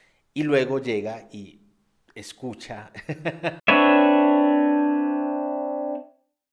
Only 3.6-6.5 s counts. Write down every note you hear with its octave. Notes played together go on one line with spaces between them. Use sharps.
C4 D4 B4 C#5 E5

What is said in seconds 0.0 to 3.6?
Y luego llega y escucha